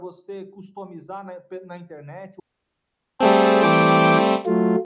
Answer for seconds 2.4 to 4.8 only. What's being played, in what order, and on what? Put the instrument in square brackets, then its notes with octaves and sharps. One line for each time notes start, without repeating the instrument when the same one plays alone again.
[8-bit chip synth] G3 A3 C4 [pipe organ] G#4 A4 C5
[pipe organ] E3 G5 D6
F#3 A3 F4